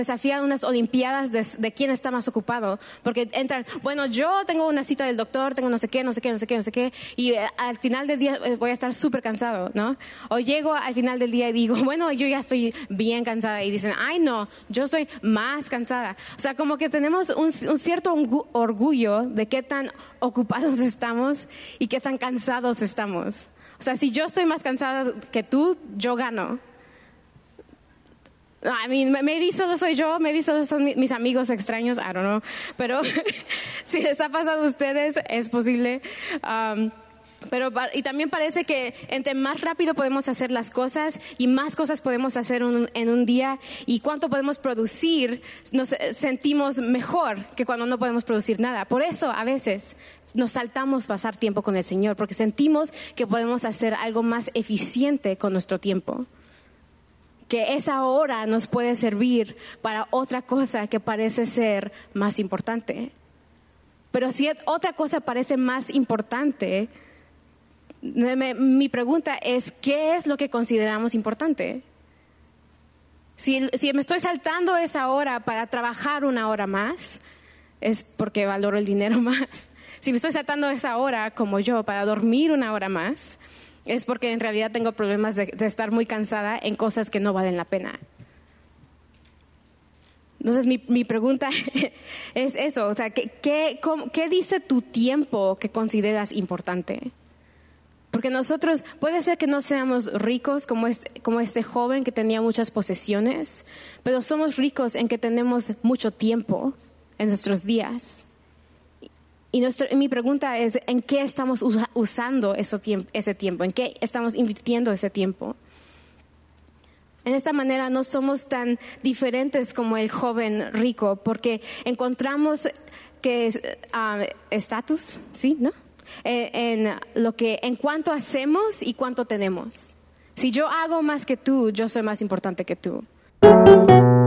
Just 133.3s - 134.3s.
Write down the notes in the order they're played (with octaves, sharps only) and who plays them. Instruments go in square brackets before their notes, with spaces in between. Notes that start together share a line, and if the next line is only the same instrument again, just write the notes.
[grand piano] A3 [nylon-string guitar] G#4
[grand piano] F#3
[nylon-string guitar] G4
[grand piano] B2 [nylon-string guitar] F#4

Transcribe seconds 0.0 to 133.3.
desafían unas olimpiadas de, quién está más ocupado. Porque entran, bueno, yo tengo una cita del doctor, tengo no sé qué, no sé qué, no sé qué, no sé qué, y eh, al final del día eh, voy a estar súper cansado, ¿no? O llego al final del día y digo, bueno, yo ya estoy bien cansada. Y dicen, ay, no, yo soy más cansada. O sea, como que tenemos un, un cierto orgullo de qué tan ocupados estamos y qué tan cansados estamos. O sea, si yo estoy más cansada que tú, yo gano. I mean, maybe solo soy yo, maybe solo son mis amigos extraños, I don't know. Pero si les ha pasado a ustedes, es posible. Um, pero, y también parece que entre más rápido podemos hacer las cosas y más cosas podemos hacer en un día y cuánto podemos producir, nos sentimos mejor que cuando no podemos producir nada. Por eso a veces nos saltamos pasar tiempo con el Señor, porque sentimos que podemos hacer algo más eficiente con nuestro tiempo. Que esa hora nos puede servir para otra cosa que parece ser más importante. Pero si otra cosa parece más importante, mi pregunta es, ¿qué es lo que consideramos importante? Si, me estoy saltando esa hora para trabajar una hora más, es porque valoro el dinero más. Si me estoy saltando esa hora, como yo, para dormir una hora más, es porque en realidad tengo problemas de, estar muy cansada en cosas que no valen la pena. Entonces mi, pregunta es eso, o sea, ¿qué dice tu tiempo que consideras importante? Porque nosotros, puede ser que no seamos ricos como este, como este joven que tenía muchas posesiones, pero somos ricos en que tenemos mucho tiempo en nuestros días. Y mi pregunta es, ¿en qué estamos usando ese tiempo? ¿En qué estamos invirtiendo ese tiempo? En esta manera no somos tan diferentes como el joven rico, porque encontramos que ah, estatus, ¿sí? ¿No? Eh, en, lo que, en cuánto hacemos y cuánto tenemos. Si yo hago más que tú, yo soy más importante que tú.